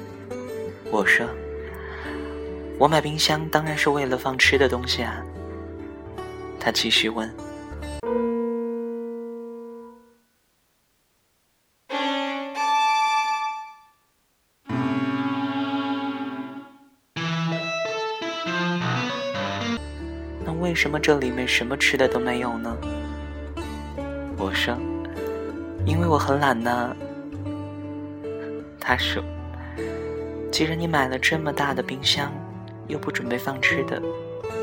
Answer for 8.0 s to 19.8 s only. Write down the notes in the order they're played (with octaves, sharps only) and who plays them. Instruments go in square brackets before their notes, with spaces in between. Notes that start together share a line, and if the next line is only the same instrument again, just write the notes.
[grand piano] A#3 B4
[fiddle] C#4 D4
A5 D6
[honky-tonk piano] A2 C3 [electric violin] C#4
[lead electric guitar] E3
E5
A4
E4
F3
B1
B3
C#5
G2
A#3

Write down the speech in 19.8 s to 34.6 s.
那为什么这里面什么吃的都没有呢？我说，因为我很懒呢。他说，既然你买了这么大的冰箱，又不准备放吃的，